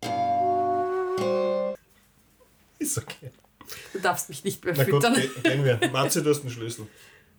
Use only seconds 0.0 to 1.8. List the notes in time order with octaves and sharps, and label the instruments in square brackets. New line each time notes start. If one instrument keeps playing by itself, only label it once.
[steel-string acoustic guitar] G2 B2 F5
[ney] F#4
[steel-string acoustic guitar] G3 C5